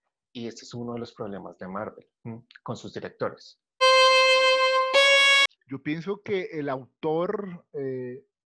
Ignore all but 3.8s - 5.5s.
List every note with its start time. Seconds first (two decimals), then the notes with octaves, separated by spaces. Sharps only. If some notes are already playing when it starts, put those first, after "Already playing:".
Already playing: C5
4.94 C#5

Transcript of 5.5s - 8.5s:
Yo pienso que el autor eh,